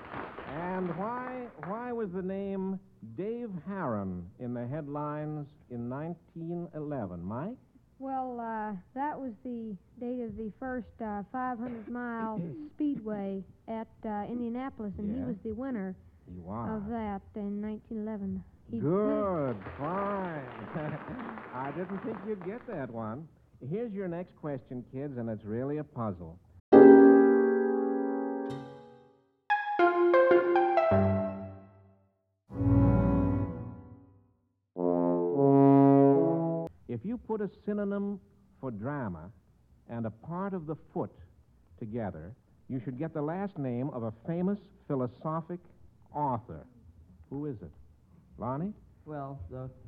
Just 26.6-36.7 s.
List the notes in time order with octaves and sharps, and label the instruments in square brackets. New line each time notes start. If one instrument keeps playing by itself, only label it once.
[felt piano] A#3 C#4 G4 G#4 B4
[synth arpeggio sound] G#5
F4
C5
F4
G5
E5
G2
[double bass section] A#1 E2 G2 B3 C#4
[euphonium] F2
C#3
E3